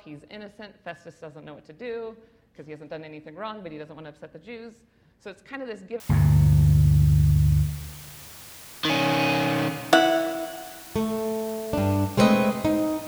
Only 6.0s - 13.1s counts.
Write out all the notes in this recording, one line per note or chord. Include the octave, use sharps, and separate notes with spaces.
D2 G2 A#2
D#3 C#4
E4 F#5
A3
G2 D4
G#3 A3 C4 G#4 B4 D#5
D#4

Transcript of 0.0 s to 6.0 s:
he's innocent. Festus doesn't know what to do because he hasn't done anything wrong, but he doesn't want to upset the Jews. So it's kind of this give